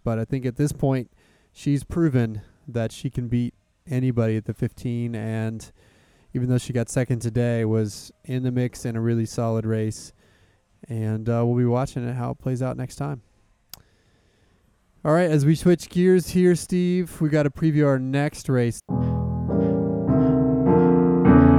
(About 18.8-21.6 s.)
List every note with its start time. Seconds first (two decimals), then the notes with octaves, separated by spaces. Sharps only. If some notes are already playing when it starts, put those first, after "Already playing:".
18.89 E2 B2 G#3
19.47 A2 E3 G3 A#3 C#4
20.07 D2 C3 D#3
20.66 F2 D3 F3 A#3
21.25 E2 C#3 E3 A3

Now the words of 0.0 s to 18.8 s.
But I think at this point, she's proven that she can beat anybody at the 15. And even though she got second today, was in the mix in a really solid race. And uh, we'll be watching it how it plays out next time. All right, as we switch gears here, Steve, we got to preview our next race,